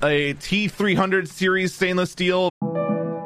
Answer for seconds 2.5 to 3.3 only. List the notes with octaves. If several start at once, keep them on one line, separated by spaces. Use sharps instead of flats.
E3
D5
E3